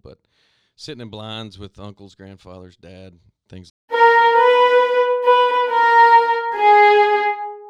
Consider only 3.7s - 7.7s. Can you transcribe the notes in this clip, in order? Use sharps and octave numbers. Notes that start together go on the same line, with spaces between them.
A#4
B4
B4
A#4
G#4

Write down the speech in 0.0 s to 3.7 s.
But sitting in blinds with uncles, grandfathers, dad, things